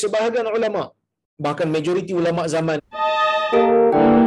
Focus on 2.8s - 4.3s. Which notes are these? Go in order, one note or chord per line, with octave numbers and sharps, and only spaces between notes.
D#5 A5
A#3 G4 A4 A#4
D3 E3 G3 A#3 G5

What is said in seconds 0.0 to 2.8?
sebahagian ulama bahkan majoriti ulama zaman